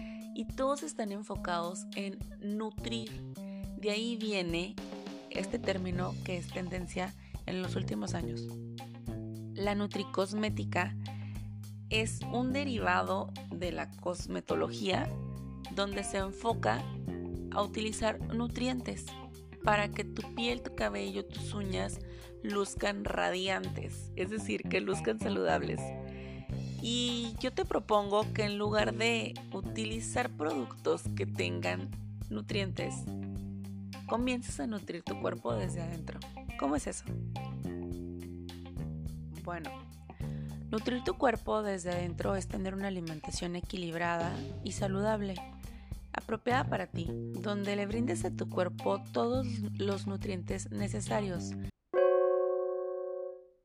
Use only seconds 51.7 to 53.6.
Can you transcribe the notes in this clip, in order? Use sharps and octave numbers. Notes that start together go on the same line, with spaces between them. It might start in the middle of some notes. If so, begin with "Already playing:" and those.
F#4 C5 C#5